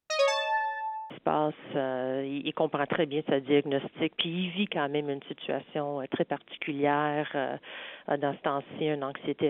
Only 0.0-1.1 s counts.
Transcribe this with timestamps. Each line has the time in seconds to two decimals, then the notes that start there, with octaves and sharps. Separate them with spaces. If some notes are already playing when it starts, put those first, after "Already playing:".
0.10 D#5
0.19 C#5
0.27 A5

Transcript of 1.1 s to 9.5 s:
se passe, euh, il, comprend très bien sa diagnostic, puis il vit quand même une situation très particulière dans ce temps-ci, une anxiété